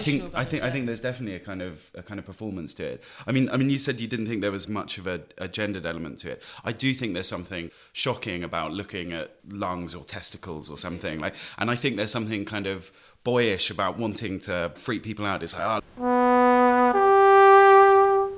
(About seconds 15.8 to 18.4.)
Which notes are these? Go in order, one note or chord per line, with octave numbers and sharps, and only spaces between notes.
B3
G4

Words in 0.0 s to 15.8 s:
think. I think. I think there's definitely a kind of a kind of performance to it. I mean, I mean, you said you didn't think there was much of a, a gendered element to it. I do think there's something shocking about looking at lungs or testicles or mm-hmm. something like, and I think there's something kind of boyish about wanting to freak people out. It's like, oh,